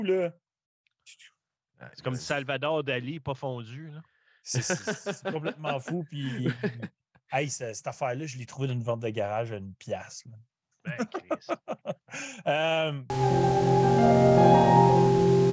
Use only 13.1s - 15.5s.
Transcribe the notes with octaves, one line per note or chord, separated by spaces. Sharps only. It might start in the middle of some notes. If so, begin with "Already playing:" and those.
Already playing: C3 G#5
G5
F3
G5
C3
G#5
A#3 G5
F5
D#5
C3
F5
F3 G#5
G5
A#5
C3 G#5
F3
C3